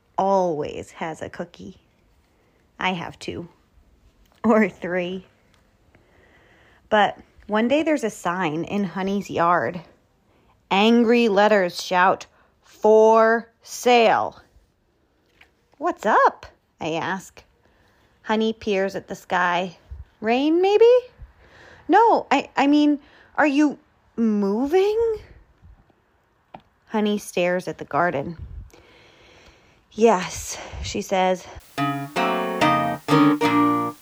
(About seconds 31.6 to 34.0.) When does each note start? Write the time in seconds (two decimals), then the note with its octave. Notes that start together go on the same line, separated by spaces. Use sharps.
31.78 C#3
32.16 F#3 A3 A#3 C4
32.61 F2 C#3 A#3 D#4 D#5
33.08 D3 D#3 G#3 C#4 A#4
33.41 A#2 F3 D4 A#4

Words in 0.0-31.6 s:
always has a cookie. I have two or three. But one day there's a sign in Honey's yard. Angry letters shout, For sale. What's up? I ask. Honey peers at the sky. Rain, maybe? No, I, I mean, are you moving? Honey stares at the garden. Yes, she says.